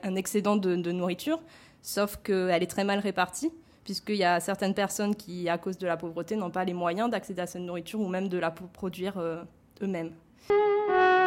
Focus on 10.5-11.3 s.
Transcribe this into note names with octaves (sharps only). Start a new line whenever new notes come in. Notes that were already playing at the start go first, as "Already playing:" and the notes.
Already playing: G#4
F#4